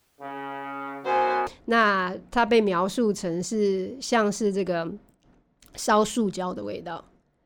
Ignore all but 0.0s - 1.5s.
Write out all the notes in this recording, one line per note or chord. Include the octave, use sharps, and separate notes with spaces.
C#3
F#2 B2 F#3 C5 G#5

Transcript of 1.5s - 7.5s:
那它被描述成是像是这个烧塑胶的味道。